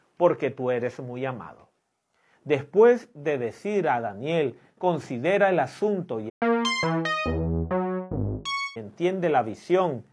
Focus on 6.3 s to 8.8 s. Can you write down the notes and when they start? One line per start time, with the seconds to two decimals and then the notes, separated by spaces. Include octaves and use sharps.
6.42 A#3
6.65 C6
6.83 E3
7.05 D#5
7.26 E2
7.71 F#3
8.11 G#1
8.45 C#6